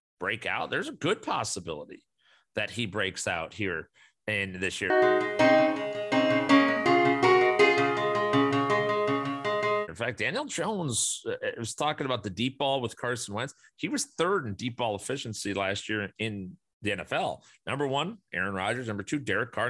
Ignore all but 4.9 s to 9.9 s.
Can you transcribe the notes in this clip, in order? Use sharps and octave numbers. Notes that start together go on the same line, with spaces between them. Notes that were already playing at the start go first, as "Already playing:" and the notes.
Already playing: D#4 F#4
G#3
G#3
C#3 C4 D#4
C#3
G#3
G#3
C#3 C4 D#4
C#3
G#3 A#3 C#4
G#3
C#3 F4 G#4
C#3
G#3 F#4 A#4
G#3
C#3 F4 G#4
C#3
G#3
G#3
C#3
C#3
G#3
G#3
C#3
C#3
G#3
G#3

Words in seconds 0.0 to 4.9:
break out? There's a good possibility that he breaks out here in this year.